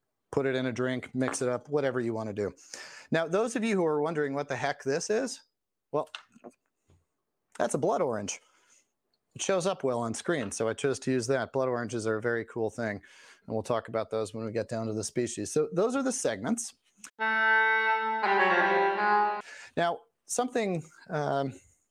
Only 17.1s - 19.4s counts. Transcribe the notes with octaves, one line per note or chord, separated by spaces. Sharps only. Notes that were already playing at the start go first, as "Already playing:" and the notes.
A3
G#3
G3
F#3
F3
G3
G#3